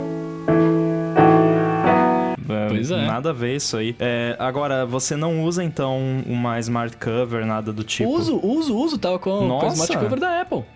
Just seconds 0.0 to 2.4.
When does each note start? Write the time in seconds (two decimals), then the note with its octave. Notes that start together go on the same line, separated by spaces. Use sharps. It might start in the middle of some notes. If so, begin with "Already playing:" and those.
Already playing: E3 A3 C#4
0.48 E3 A3 E4
1.16 A2 E3 A3 D#4 F#4
1.84 F#3 B3 E4